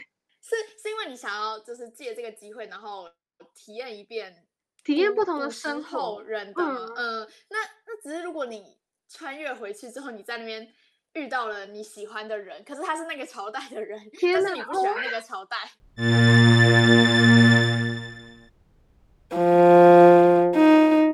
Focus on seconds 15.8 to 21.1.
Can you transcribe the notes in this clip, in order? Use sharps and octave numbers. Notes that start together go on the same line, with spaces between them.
A#2 A6
F3
D#4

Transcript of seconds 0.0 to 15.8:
是是因为你想要就是借这个机会，然后体验一遍。体验不同的身后人的，嗯，那那只是如果你穿越回去之后，你在那边遇到了你喜欢的人，可是他是那个朝代的人，但是你不喜欢那个朝代。